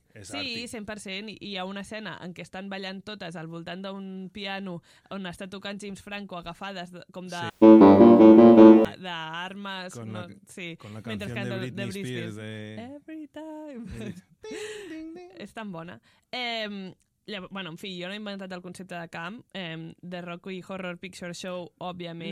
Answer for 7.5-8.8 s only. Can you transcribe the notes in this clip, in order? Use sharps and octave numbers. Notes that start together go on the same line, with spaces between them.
A2
G2
A#2
A2
A#2
A2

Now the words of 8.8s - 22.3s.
d'armes. Con no, sí, con la mentre canción de canta Britney Spears de- Every time. És tan bona. Eh, llavors, bueno, en fi, jo no he inventat el concepte de camp. Eh, The Rocky Horror Picture Show, òbviament.